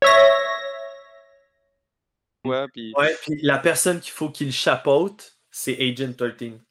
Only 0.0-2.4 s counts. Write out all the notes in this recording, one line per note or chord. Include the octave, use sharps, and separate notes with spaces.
C#5 E5 A#6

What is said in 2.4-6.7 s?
quoi. Puis... Ouais, puis la personne qu'il faut qu'il chapeaute, c'est Agent 13.